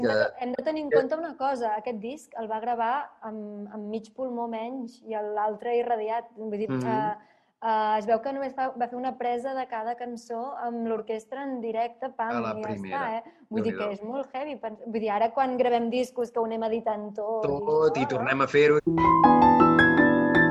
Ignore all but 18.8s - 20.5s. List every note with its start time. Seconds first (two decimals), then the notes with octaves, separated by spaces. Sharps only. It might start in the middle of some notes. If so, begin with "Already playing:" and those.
18.86 E3
18.98 B5
19.04 C6
19.24 B3 D4 G#5
19.42 A5
19.60 E3 E6
19.79 G#6
19.97 B3 D4 A6
20.35 E3 A6